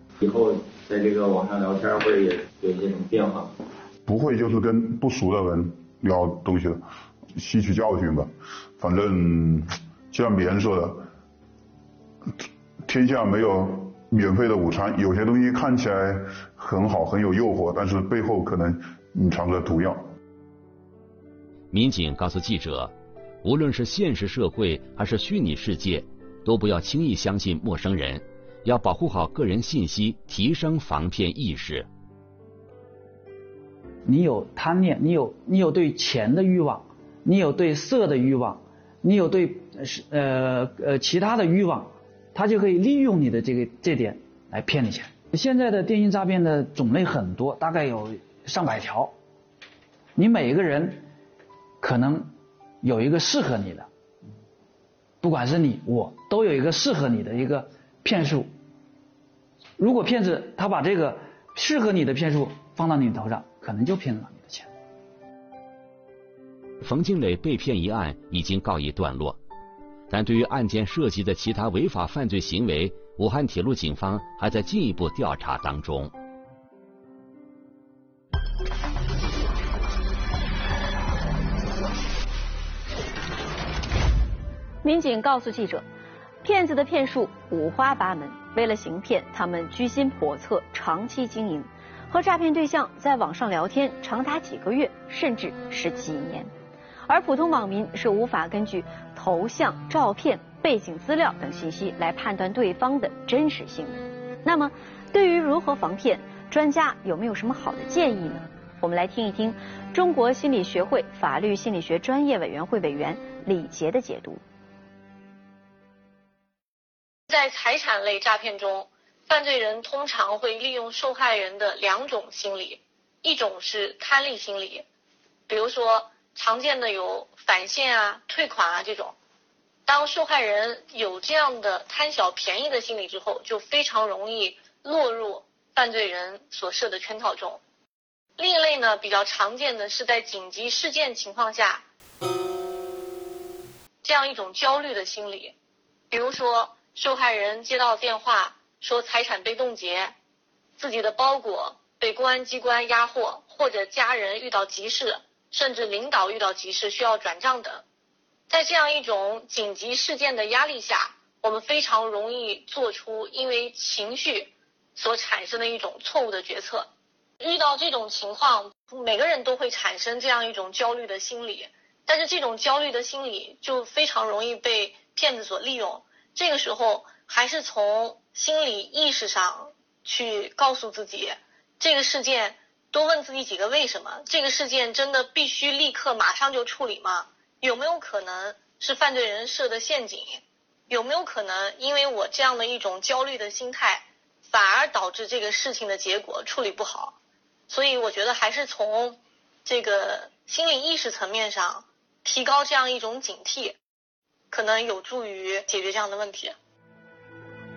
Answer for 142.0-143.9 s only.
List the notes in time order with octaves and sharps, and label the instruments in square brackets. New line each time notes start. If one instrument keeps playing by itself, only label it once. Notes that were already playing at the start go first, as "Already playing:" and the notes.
[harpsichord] F3 F#3 D#4 D#6